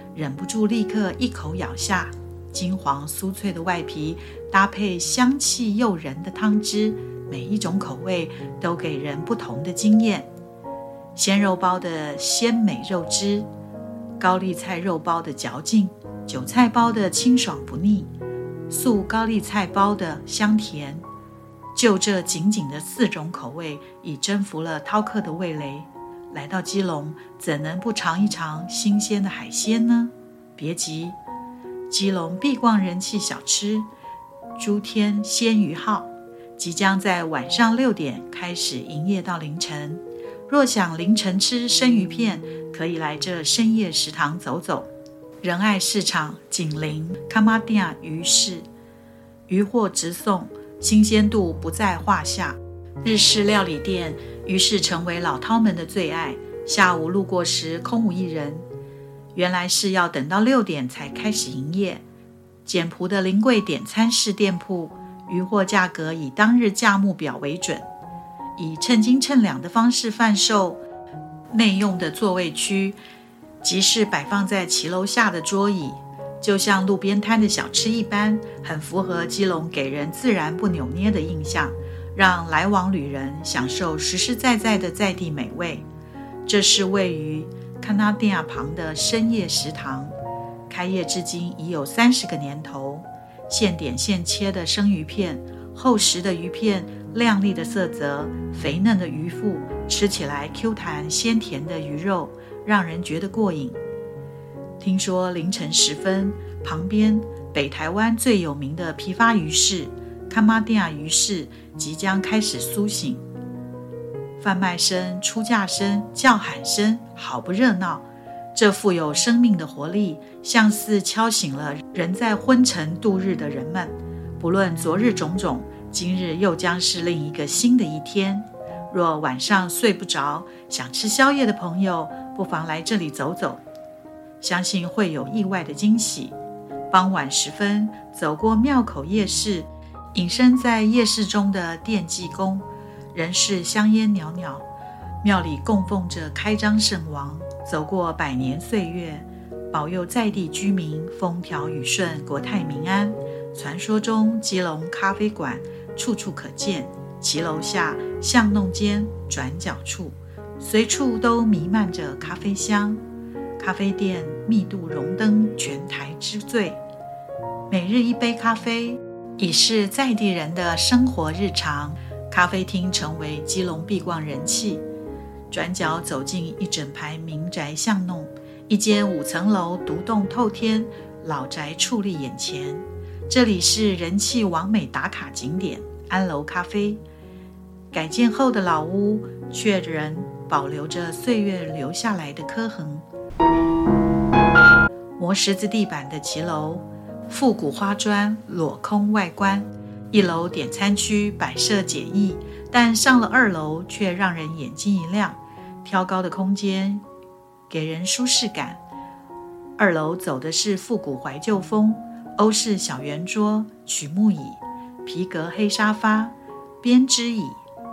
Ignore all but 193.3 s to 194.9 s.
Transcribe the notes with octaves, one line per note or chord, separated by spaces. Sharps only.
E3 A#5
C#2
C#2 G#5
F6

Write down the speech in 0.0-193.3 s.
忍不住立刻一口咬下，金黄酥脆的外皮搭配香气诱人的汤汁，每一种口味都给人不同的惊艳。鲜肉包的鲜美肉汁，高丽菜肉包的嚼劲，韭菜包的清爽不腻，素高丽菜包的香甜。就这仅仅的四种口味，已征服了饕客的味蕾。来到基隆，怎能不尝一尝新鲜的海鲜呢？别急，基隆必逛人气小吃“诸天鲜鱼号”即将在晚上六点开始营业到凌晨。若想凌晨吃生鱼片，可以来这深夜食堂走走。仁爱市场紧邻卡玛蒂亚鱼市，鱼货直送，新鲜度不在话下。日式料理店于是成为老饕们的最爱。下午路过时空无一人，原来是要等到六点才开始营业。简朴的临柜点餐式店铺，鱼货价格以当日价目表为准，以称斤称两的方式贩售。内用的座位区即是摆放在骑楼下的桌椅，就像路边摊的小吃一般，很符合基隆给人自然不扭捏的印象。让来往旅人享受实实在在的在地美味。这是位于康纳蒂亚旁的深夜食堂，开业至今已有三十个年头。现点现切的生鱼片，厚实的鱼片，亮丽的色泽，肥嫩的鱼腹，吃起来 Q 弹鲜甜的鱼肉，让人觉得过瘾。听说凌晨时分，旁边北台湾最有名的批发鱼市。康玛蒂亚鱼市即将开始苏醒，贩卖声、出价声、叫喊声，好不热闹。这富有生命的活力，像似敲醒了仍在昏沉度日的人们。不论昨日种种，今日又将是另一个新的一天。若晚上睡不着，想吃宵夜的朋友，不妨来这里走走，相信会有意外的惊喜。傍晚时分，走过庙口夜市。隐身在夜市中的电技宫，仍是香烟袅袅。庙里供奉着开张圣王，走过百年岁月，保佑在地居民风调雨顺、国泰民安。传说中，基隆咖啡馆处处可见，骑楼下、巷弄间、转角处，随处都弥漫着咖啡香。咖啡店密度荣登全台之最，每日一杯咖啡。已是在地人的生活日常，咖啡厅成为基隆必逛人气。转角走进一整排民宅巷弄，一间五层楼独栋透天老宅矗立眼前。这里是人气完美打卡景点安楼咖啡。改建后的老屋却仍保留着岁月留下来的刻痕。